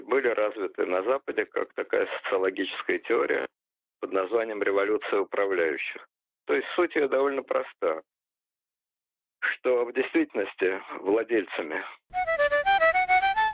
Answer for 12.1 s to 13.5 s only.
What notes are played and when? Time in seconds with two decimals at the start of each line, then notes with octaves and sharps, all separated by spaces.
12.14 F#5
12.26 E5
12.38 D5
12.51 D5
12.65 G5
12.80 E5
12.94 F#5
13.08 F#5
13.22 G5
13.35 A5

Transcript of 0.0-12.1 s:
были развиты на Западе как такая социологическая теория под названием «революция управляющих». То есть суть ее довольно проста что в действительности владельцами